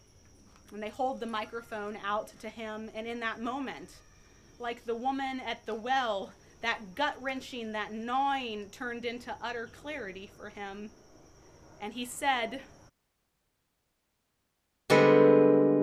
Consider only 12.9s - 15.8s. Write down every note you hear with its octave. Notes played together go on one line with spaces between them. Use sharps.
D3 G3 G#3 B3 C4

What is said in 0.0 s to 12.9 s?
And they hold the microphone out to him, and in that moment, like the woman at the well, that gut wrenching, that gnawing turned into utter clarity for him. And he said,